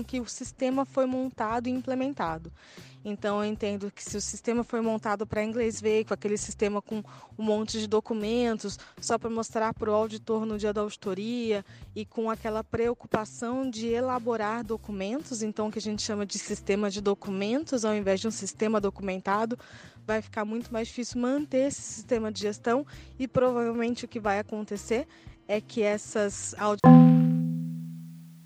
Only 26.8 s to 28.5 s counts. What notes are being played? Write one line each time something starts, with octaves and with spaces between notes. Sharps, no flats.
E3 B3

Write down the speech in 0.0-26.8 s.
que o sistema foi montado e implementado. Então, eu entendo que se o sistema foi montado para inglês com aquele sistema com um monte de documentos, só para mostrar para o auditor no dia da auditoria, e com aquela preocupação de elaborar documentos, então que a gente chama de sistema de documentos, ao invés de um sistema documentado, vai ficar muito mais difícil manter esse sistema de gestão e provavelmente o que vai acontecer é que essas,